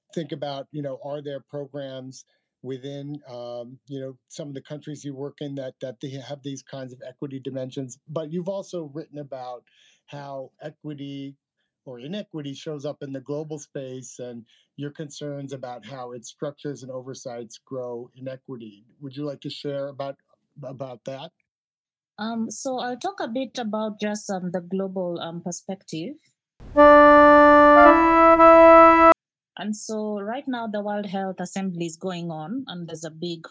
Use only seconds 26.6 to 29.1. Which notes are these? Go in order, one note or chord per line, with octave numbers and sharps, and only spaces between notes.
D4 D5
F5
E4 E5
E4 E5